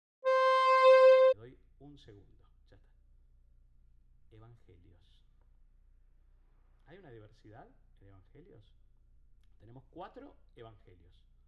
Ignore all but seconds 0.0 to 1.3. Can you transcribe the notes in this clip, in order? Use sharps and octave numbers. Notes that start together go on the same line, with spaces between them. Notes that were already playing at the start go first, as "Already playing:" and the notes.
C5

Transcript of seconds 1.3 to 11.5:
doy un segundo. Ya está. Evangelios. ¿Hay una diversidad en evangelios? Tenemos cuatro evangelios,